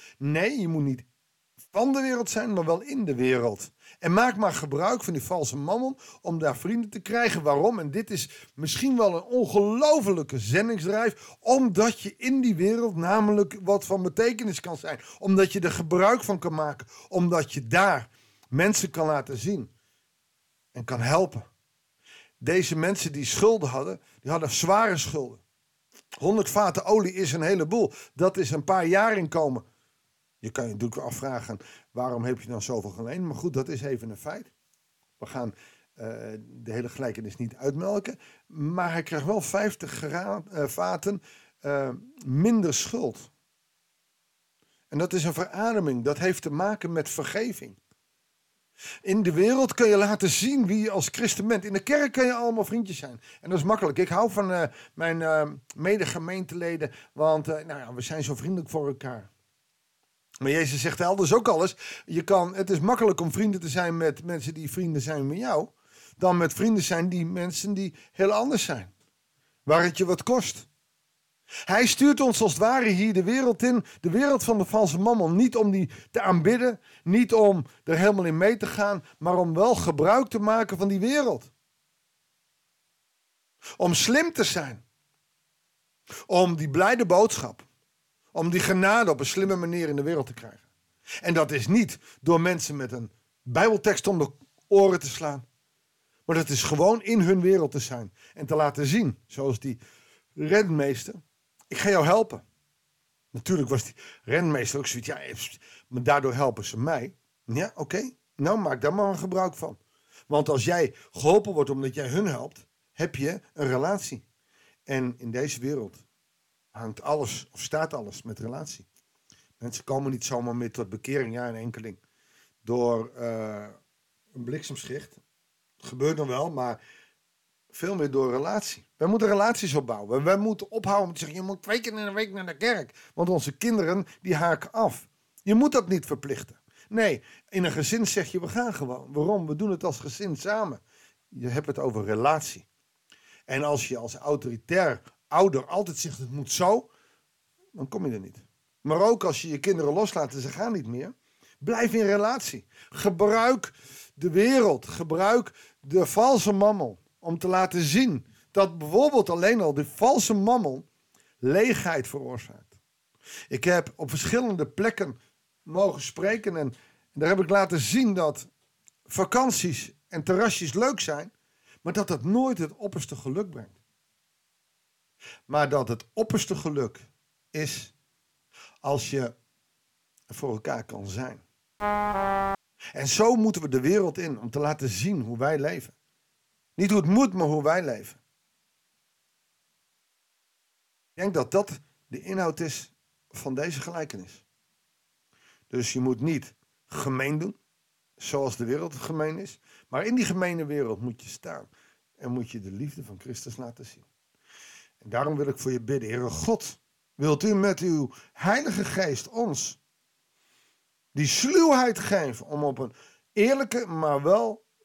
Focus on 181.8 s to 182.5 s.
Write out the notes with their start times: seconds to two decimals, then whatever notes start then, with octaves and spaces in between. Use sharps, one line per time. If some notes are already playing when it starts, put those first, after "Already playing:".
Already playing: G#3
182.13 G3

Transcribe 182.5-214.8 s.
En zo moeten we de wereld in om te laten zien hoe wij leven. Niet hoe het moet, maar hoe wij leven. Ik denk dat dat de inhoud is van deze gelijkenis. Dus je moet niet gemeen doen, zoals de wereld gemeen is. Maar in die gemene wereld moet je staan. En moet je de liefde van Christus laten zien. En daarom wil ik voor je bidden, Heere God. Wilt u met uw Heilige Geest ons die sluwheid geven om op een eerlijke, maar wel